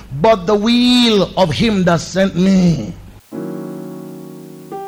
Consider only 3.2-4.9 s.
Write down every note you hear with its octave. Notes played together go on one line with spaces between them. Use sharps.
D#3 F#3 A#3 C#4 E4
G4